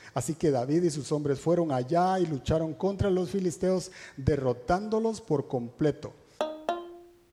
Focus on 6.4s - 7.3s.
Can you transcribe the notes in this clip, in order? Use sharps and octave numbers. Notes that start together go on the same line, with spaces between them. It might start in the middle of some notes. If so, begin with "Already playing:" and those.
D#4
F4